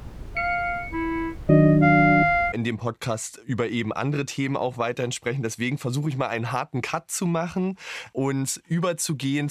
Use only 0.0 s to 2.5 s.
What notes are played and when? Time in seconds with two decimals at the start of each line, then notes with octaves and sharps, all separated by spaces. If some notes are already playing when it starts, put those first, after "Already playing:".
0.37 F5 C#7
0.93 E4
1.49 D#3 F#3 D4 D#5
1.82 F5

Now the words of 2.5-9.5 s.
in dem Podcast über eben andere Themen auch weiterhin sprechen. Deswegen versuche ich mal einen harten Cut zu machen und überzugehen